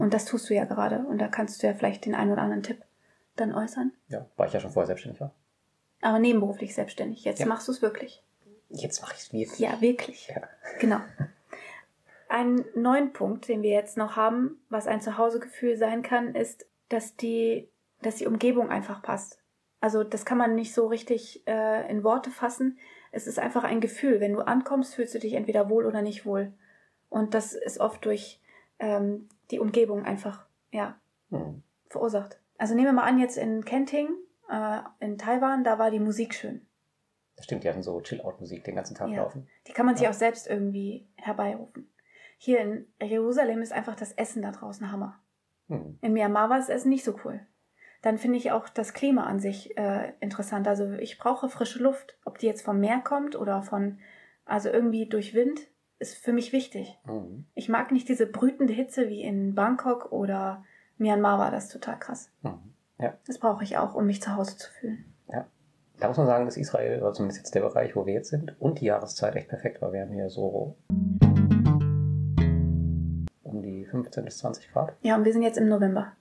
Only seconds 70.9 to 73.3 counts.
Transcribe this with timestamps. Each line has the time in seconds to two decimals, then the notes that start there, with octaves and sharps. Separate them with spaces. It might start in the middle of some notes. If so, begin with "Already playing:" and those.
Already playing: F2 F#3 G#3
71.22 G2 D3 G#3 A#3
71.36 G3 A3
71.51 G#3 A#3
71.65 D3 E3
71.80 D3
72.37 E2 C#3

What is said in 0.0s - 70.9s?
Und das tust du ja gerade. Und da kannst du ja vielleicht den einen oder anderen Tipp dann äußern. Ja, weil ich ja schon vorher selbstständig war. Aber nebenberuflich selbstständig. Jetzt Ja. machst du es wirklich. Jetzt mache ich's wirklich. Ja, wirklich. Ja. Genau. Ein neuen Punkt, den wir jetzt noch haben, was ein Zuhausegefühl sein kann, ist, dass die, dass die Umgebung einfach passt. Also das kann man nicht so richtig äh, in Worte fassen. Es ist einfach ein Gefühl. Wenn du ankommst, fühlst du dich entweder wohl oder nicht wohl. Und das ist oft durch ähm, die Umgebung einfach ja Hm. verursacht. Also nehmen wir mal an, jetzt in Kenting, äh, in Taiwan, da war die Musik schön. Das stimmt, die hatten so Chill-Out-Musik den ganzen Tag Ja. laufen. Die kann man sich Ja. auch selbst irgendwie herbeirufen. Hier in Jerusalem ist einfach das Essen da draußen Hammer. Hm. In Myanmar war das Essen nicht so cool. Dann finde ich auch das Klima an sich äh, interessant. Also ich brauche frische Luft. Ob die jetzt vom Meer kommt oder von, also irgendwie durch Wind, ist für mich wichtig. Hm. Ich mag nicht diese brütende Hitze wie in Bangkok oder Myanmar war das total krass. Hm. Ja. Das brauche ich auch, um mich zu Hause zu fühlen. Ja. Da muss man sagen, dass Israel, oder zumindest jetzt der Bereich, wo wir jetzt sind, und die Jahreszeit echt perfekt war. Wir haben hier so